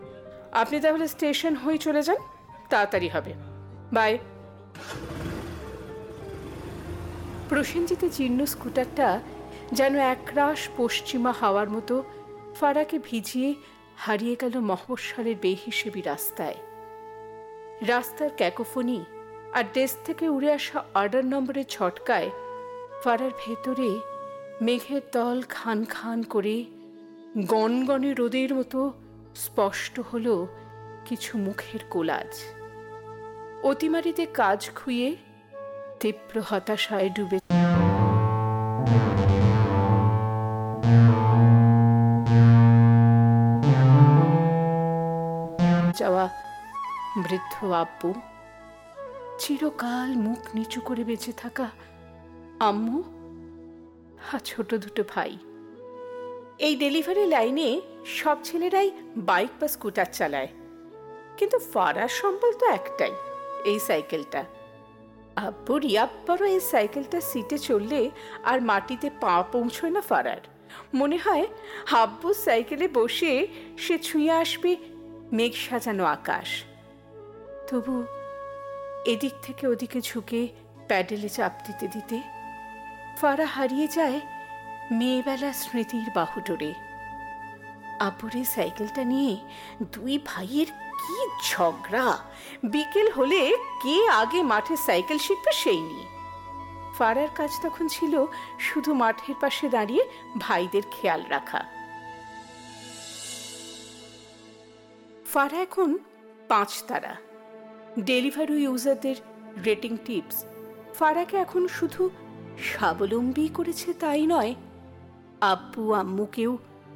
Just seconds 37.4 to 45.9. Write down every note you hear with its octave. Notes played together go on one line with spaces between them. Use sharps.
F3
G2
A2
C3
A#2
A2
G2
G2
G2
A2
G2
A2
A#2
A2
A#2
A#2
D3
C3
D3
E3
F3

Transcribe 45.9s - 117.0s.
যাওয়া বৃদ্ধ আব্বু, চিরকাল মুখ নিচু করে বেঁচে থাকা আম্মু আর ছোট দুটো ভাই। এই ডেলিভারি লাইনে সব ছেলেরাই বাইক বা স্কুটার চালায়। কিন্তু ফারার সম্বল তো একটাই, এই সাইকেলটা। আব্বুর ইয়াব্বারও এই সাইকেলটা সিটে চললে আর মাটিতে পা পৌঁছয় না ফারার। মনে হয় হাব্বু সাইকেলে বসে সে ছুঁয়ে আসবে মেঘ সাজানো আকাশ। তবু এদিক থেকে ওদিকে ঝুঁকে প্যাডেলে চাপ দিতে দিতে ফারা হারিয়ে যায় মেয়েবেলা স্মৃতির বাহুডোরে। আপুরে সাইকেলটা নিয়ে দুই ভাইয়ের কি ঝগড়া? বিকেল হলে কে আগে মাঠে সাইকেল শিখবে সেই নিয়ে। ফারার কাজ তখন ছিল শুধু মাঠের পাশে দাঁড়িয়ে ভাইদের খেয়াল রাখা। ফারা এখন পাঁচ তারা ডেলিভারি ইউজারদের রেটিং টিপস। ফারাকে এখন শুধু স্বাবলম্বী করেছে তাই নয়, আব্বু আম্মুকেও